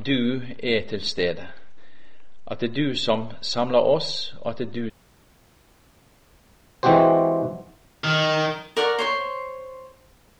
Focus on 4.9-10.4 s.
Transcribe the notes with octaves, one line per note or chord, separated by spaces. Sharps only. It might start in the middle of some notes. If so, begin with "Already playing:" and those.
E3 G#3 C4 F#4 G4 C5
D#3
A#4 D5 F#5 C#6
C5 C#5 C6